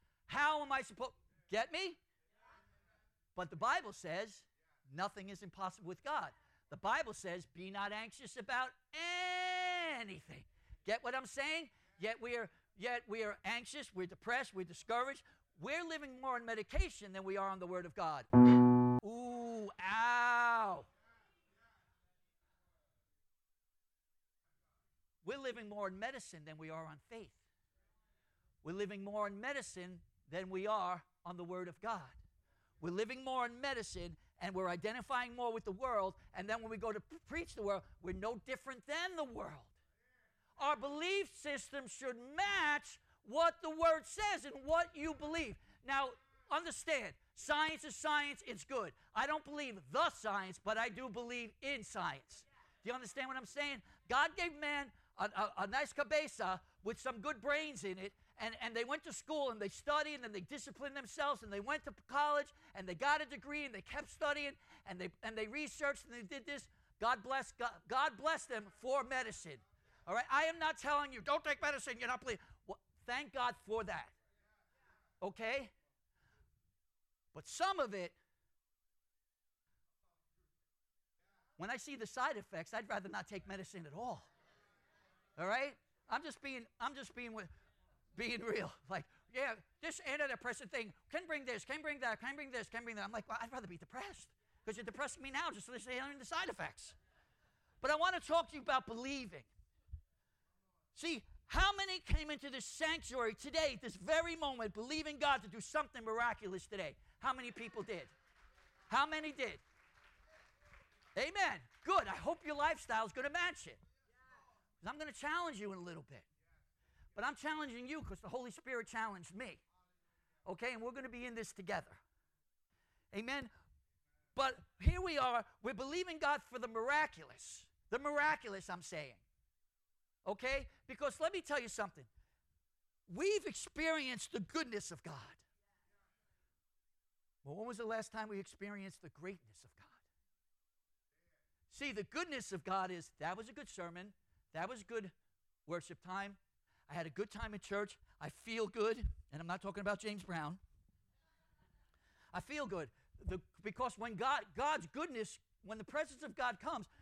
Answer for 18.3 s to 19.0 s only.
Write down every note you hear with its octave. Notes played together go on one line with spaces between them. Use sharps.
B2